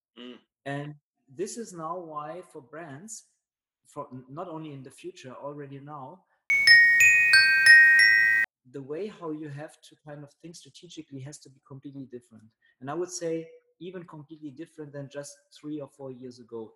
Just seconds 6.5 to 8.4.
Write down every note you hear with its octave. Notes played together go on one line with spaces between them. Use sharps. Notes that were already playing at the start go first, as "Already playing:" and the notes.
Already playing: C#7
A#6
D#7
G6
A#6
B6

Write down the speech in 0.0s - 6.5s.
Mm. And this is now why for brands, for not only in the future, already now,